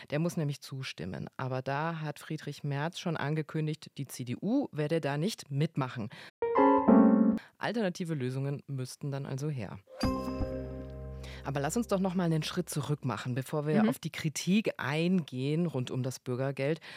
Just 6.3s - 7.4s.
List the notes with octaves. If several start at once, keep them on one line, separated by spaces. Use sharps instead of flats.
A#4
C#4 G#4 C5 A5 B5 C6
G3 A3 A#3 C4 C#4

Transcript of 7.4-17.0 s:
Alternative Lösungen müssten dann also her. Aber lass uns doch noch mal einen Schritt zurück machen, bevor wir mhm. auf die Kritik eingehen rund um das Bürgergeld.